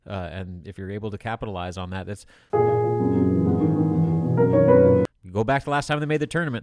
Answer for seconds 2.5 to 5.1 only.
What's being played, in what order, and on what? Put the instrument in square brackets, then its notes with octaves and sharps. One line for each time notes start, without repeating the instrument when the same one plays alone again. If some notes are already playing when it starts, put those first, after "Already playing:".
[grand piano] A#2 G#4
A#2
A#2
F#2
F#2
E3
G#2
D#3
D#3
E2
E2
B2
F#2 A#4
D#3 C#5
F#2 B4
A#2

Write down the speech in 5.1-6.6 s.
go back to the last time they made the tournament.